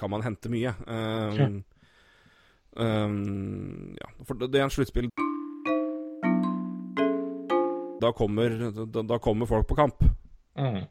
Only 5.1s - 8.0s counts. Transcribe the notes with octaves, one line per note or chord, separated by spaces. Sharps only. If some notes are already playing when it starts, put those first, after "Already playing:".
D4 E4 C6
D#4 C5 E5
F#3 B3 D4 E4
C6
C#4 G#4 A4 E5
D4 F4 C5 G#5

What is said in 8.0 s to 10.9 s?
Da kommer, da, da kommer folk på kamp. Mm.